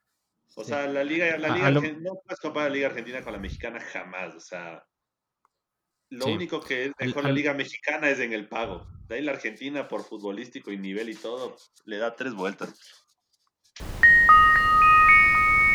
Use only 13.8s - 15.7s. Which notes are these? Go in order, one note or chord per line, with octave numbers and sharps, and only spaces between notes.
A#6
D#6
A#6
D#7
C#7
D#6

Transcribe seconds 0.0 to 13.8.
O sea, la liga, la liga no puedes comparar la liga argentina con la mexicana jamás. O sea, lo único que es mejor la liga mexicana es en el pago. De ahí la Argentina por futbolístico y nivel y todo le da tres vueltas.